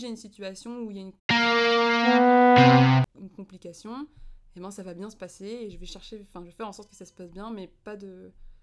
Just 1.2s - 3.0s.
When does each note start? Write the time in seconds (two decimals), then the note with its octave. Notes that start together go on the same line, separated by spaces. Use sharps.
1.31 A#3
2.05 B3
2.58 C3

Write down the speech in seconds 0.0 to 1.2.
j'ai une situation où il y a